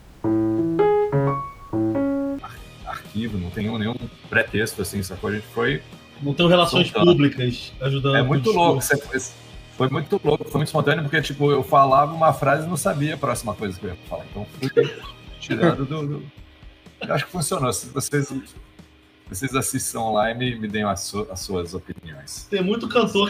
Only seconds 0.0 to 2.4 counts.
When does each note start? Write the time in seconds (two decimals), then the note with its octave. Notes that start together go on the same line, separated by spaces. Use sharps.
0.24 A2
0.58 E3
0.79 G#4
1.12 C#3
1.27 C#6
1.73 A2
1.95 C#4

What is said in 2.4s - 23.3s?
arquivo, não tem nenhum, nenhum pretexto, assim, sacou? A gente foi. Não tem relações soltando. públicas ajudando. É muito louco. Foi muito louco, foi muito espontâneo, porque, tipo, eu falava uma frase e não sabia a próxima coisa que eu ia falar. Então fui tirando do. do... Eu acho que funcionou. Se vocês vocês assistam lá e me, me deem as, su as, suas opiniões. Tem muito cantor